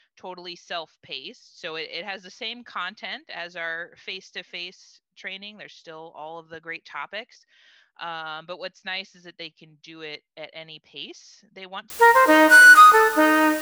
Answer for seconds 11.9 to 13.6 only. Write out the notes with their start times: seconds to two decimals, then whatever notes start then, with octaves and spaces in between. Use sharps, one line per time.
12.00 A#4
12.15 C5
12.27 D#4
12.50 F#6
12.76 D#6
12.93 A4
13.16 D#4